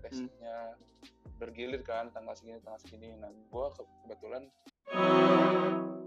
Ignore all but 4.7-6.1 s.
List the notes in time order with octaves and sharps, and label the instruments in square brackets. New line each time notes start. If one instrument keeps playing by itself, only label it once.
[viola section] E3 F#3 C4 E4 C#5 D#5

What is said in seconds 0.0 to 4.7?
tesnya bergilir kan tanggal segini tanggal segini. Nah gua ke- kebetulan